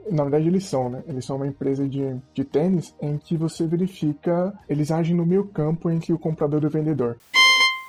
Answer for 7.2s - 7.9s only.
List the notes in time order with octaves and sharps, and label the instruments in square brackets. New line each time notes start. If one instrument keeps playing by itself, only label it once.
[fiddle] C6